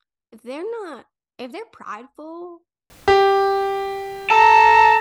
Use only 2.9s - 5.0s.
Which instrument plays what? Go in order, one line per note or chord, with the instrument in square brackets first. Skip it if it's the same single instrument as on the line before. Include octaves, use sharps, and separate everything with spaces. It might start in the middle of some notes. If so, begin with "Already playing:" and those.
[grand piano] G4
[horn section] A4 A#5 [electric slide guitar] A5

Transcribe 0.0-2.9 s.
If they're not if they're prideful